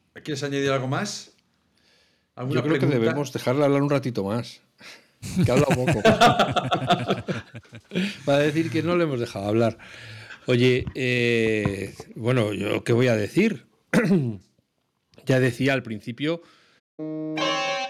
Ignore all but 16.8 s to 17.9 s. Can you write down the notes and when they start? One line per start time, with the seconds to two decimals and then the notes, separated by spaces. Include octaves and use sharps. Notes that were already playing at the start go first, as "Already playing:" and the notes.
16.99 D#3
17.38 C#5 G5 C6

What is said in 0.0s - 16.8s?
¿quieres añadir algo más? ¿Alguna Yo creo que debemos dejarle hablar un ratito más. Que habla poco. Va a decir que no le hemos dejado hablar. Oye, eh, bueno, yo qué voy a decir. ya decía al principio,